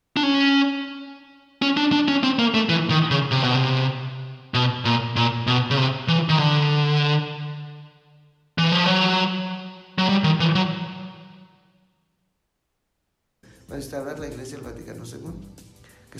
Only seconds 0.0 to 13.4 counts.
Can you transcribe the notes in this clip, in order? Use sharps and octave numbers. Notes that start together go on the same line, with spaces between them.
D4
C#4
C#4
D4
D4
C#4
C4
A#3
A3
E3
D#3
C#3
C3
B2
C3
B2
A#2
A#2
B2
C#3
C3
E3
D#3
D3
E3
F3
F#3
F#3
G3
D#3
E3
F#3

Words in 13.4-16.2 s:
para instalar la Iglesia del Vaticano II, que